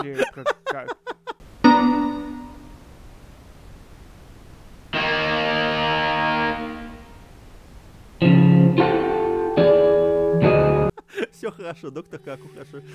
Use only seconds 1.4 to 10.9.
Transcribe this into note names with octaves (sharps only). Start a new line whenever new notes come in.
B3 D4 A#5
D#3 A#3
C#3 F3
F4 G4 A4 F5 F#5
E3 G#4 D5
D2 F#3 F#4 G#4 D#5